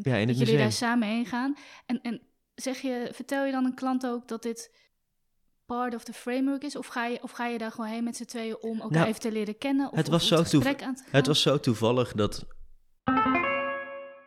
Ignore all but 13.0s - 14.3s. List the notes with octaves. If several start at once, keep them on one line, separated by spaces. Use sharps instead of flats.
C4
A4
C4
F4
C#5